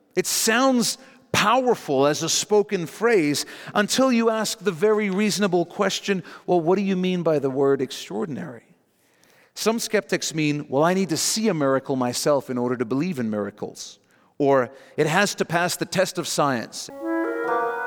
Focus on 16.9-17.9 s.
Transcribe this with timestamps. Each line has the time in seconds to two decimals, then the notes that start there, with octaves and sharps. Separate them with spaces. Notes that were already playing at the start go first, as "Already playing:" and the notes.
Already playing: C#4
17.01 E4
17.25 A#4
17.44 A#3 B3 B4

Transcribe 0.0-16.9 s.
It sounds powerful as a spoken phrase until you ask the very reasonable question well, what do you mean by the word extraordinary? Some skeptics mean, well, I need to see a miracle myself in order to believe in miracles. Or it has to pass the test of science.